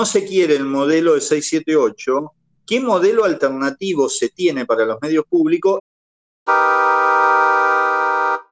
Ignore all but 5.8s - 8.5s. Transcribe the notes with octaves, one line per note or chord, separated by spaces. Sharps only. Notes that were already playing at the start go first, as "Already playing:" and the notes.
D#4 G4 A#4 B4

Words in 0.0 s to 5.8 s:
se quiere el modelo de 678, ¿qué modelo alternativo se tiene para los medios públicos